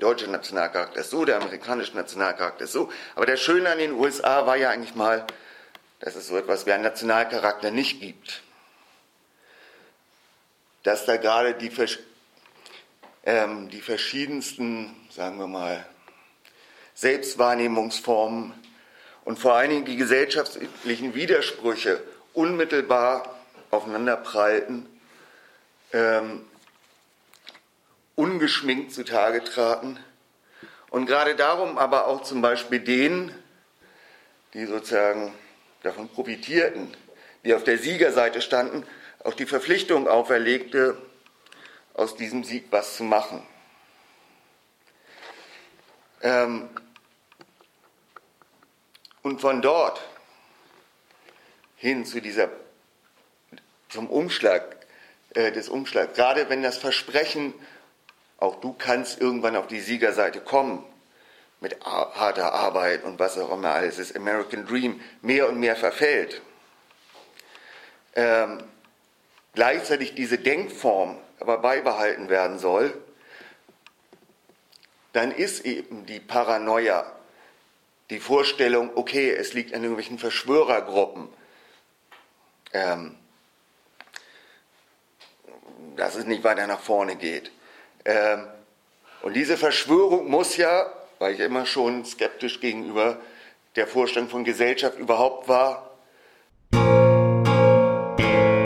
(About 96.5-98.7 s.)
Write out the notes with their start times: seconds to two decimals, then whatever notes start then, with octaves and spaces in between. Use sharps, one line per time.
96.73 A#2 F3 A#3 C#4
97.45 F3 A#3 C#4
98.18 A2 F3 A#3 C#4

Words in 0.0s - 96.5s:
deutsche Nationalcharakter ist so, der amerikanische Nationalcharakter ist so. Aber der Schöne an den USA war ja eigentlich mal, dass es so etwas wie einen Nationalcharakter nicht gibt. Dass da gerade die, ähm, die verschiedensten, sagen wir mal, Selbstwahrnehmungsformen und vor allen Dingen die gesellschaftlichen Widersprüche unmittelbar aufeinanderprallten ähm, ungeschminkt zutage traten. Und gerade darum aber auch zum Beispiel denen, die sozusagen davon profitierten, die auf der Siegerseite standen, auch die Verpflichtung auferlegte, aus diesem Sieg was zu machen. Ähm, und von dort hin zu dieser, zum Umschlag, äh, des Umschlags. Gerade wenn das Versprechen, auch du kannst irgendwann auf die Siegerseite kommen, mit harter Arbeit und was auch immer alles ist, American Dream, mehr und mehr verfällt. Ähm, gleichzeitig diese Denkform aber beibehalten werden soll, dann ist eben die Paranoia, die Vorstellung, okay, es liegt an irgendwelchen Verschwörergruppen, ähm, dass es nicht weiter nach vorne geht. Ähm, und diese Verschwörung muss ja, weil ich immer schon skeptisch gegenüber der Vorstellung von Gesellschaft überhaupt war,